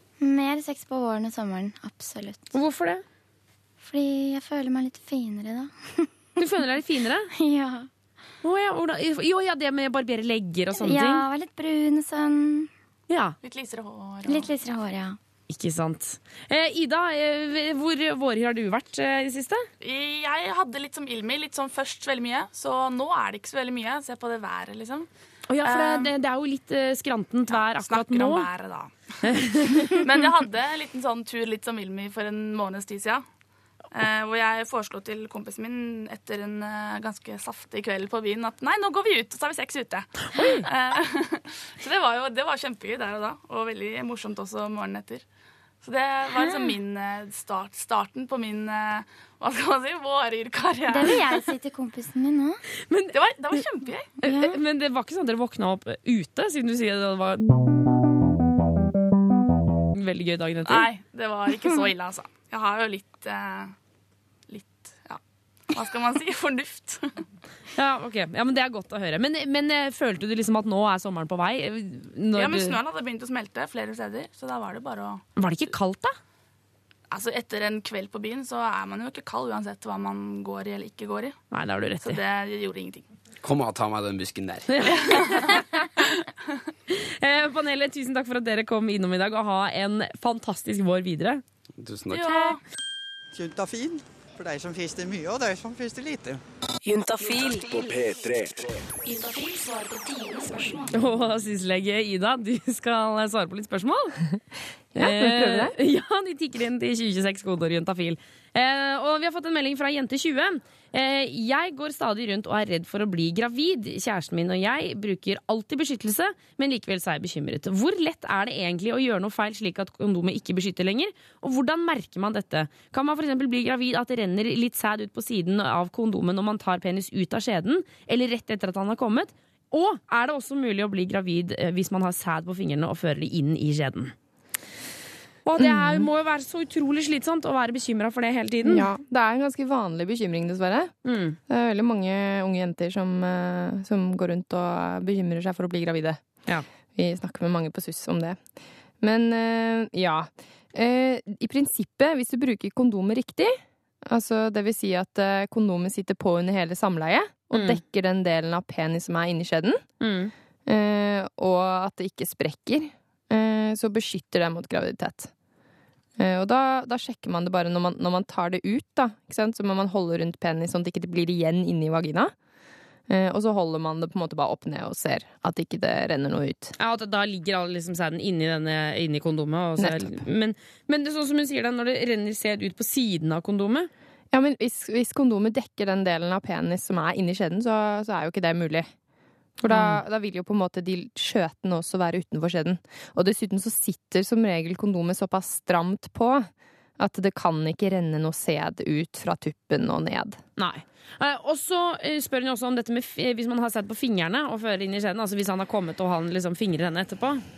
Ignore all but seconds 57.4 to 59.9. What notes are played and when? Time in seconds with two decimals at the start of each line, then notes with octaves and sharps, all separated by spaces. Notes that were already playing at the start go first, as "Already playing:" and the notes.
Already playing: A3
57.49 B2
57.67 D4
57.85 B2
58.03 D4
58.21 E2
58.40 B3
58.58 E2
58.76 G3
58.94 G3
59.12 G3
59.30 B3
59.48 E2
59.67 E2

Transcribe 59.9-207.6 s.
en veldig gøy dagen etter? Nei, det var ikke så ille, altså. Jeg har jo litt eh, Hva skal man si? Fornuft. Ja, ok. Ja, men Det er godt å høre. Men, men eh, følte du liksom at nå er sommeren på vei? Når Ja, men Snøen hadde begynt å smelte flere steder, så da var det bare å Var det ikke kaldt, da? Altså, Etter en kveld på byen så er man jo ikke kald uansett hva man går i eller ikke går i. Nei, det har du rett i. Så det gjorde ingenting. Kom og ta meg den busken der. Eh, panelet, tusen takk for at dere kom innom i dag, og ha en fantastisk vår videre. Tusen takk. Ja. Juntafil for de som fister mye, og de som fister lite. Juntafil. På P3. Juntafil svarer på dine spørsmål. Og syslege Ida, du skal svare på litt spørsmål. Ja, vi prøver det? Eh, Ja, de tikker inn til 2026 kodeord juntafil. Eh, og vi har fått en melding fra Jente20. Eh, jeg går stadig rundt og er redd for å bli gravid. Kjæresten min og jeg bruker alltid beskyttelse, men likevel så er jeg bekymret. Hvor lett er det egentlig å gjøre noe feil slik at kondomet ikke beskytter lenger? Og hvordan merker man dette? Kan man f.eks. bli gravid at det renner litt sæd ut på siden av kondomet når man tar penis ut av skjeden, eller rett etter at han har kommet? Og er det også mulig å bli gravid eh, hvis man har sæd på fingrene og fører det inn i skjeden? Og det er, må jo være så utrolig slitsomt å være bekymra for det hele tiden. Ja, det er en ganske vanlig bekymring, dessverre. Mm. Det er veldig mange unge jenter som, eh, som går rundt og bekymrer seg for å bli gravide. Ja. Vi snakker med mange på SUS om det. Men eh, ja. I prinsippet, hvis du bruker kondomet riktig, altså det vil si at kondomen kondomet sitter på under hele samleiet og Mm. dekker den delen av penis som er inni skjeden, Mm. eh, og at det ikke sprekker, eh, så beskytter det mot graviditet. Eh, Og da, da sjekker man det bare når man, når man tar det ut, da. Ikke sant? Så må man holde rundt penis sånn at det ikke blir igjen inni vagina. Eh, Og så holder man det på en måte bare opp ned og ser at ikke det renner noe ut. Ja, at Da ligger all liksom sæden inni, denne, inni kondomet. Så, men, men det er sånn som hun sier det, når det renner sæd ut på siden av kondomet Ja, men hvis, hvis kondomet dekker den delen av penis som er inni skjeden, så, så er jo ikke det mulig. For da, da vil jo på en måte de skjøtene også være utenfor skjeden. Og dessuten så sitter som regel kondomet såpass stramt på at det kan ikke renne noe sæd ut fra tuppen og ned. Nei. Eh, og så eh, spør hun også om dette med hvis man har sæd på fingrene og fører inn i skjeden. Altså hvis han har kommet og han liksom fingrer henne etterpå.